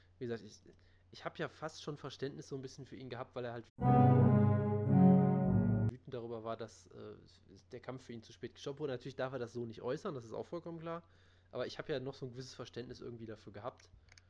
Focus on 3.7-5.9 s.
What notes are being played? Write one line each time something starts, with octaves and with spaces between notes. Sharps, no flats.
C2 G#2 C#3 B3
G#2 G#3
C#3 F#3 G#3
A#1 A2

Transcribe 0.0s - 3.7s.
wie gesagt, ich, ich habe ja fast schon Verständnis so ein bisschen für ihn gehabt, weil er halt